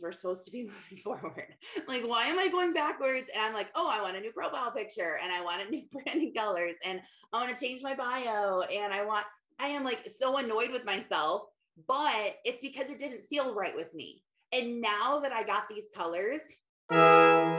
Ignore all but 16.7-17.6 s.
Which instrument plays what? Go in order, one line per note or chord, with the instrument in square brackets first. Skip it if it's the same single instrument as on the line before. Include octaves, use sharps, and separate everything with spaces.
[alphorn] E3 [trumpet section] G#4 A#4 E5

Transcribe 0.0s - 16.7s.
We're supposed to be moving forward. Like, why am I going backwards? And I'm like, oh, I want a new profile picture and I want a new branding colors and I want to change my bio. And I want, I am like so annoyed with myself, but it's because it didn't feel right with me. And now that I got these colors,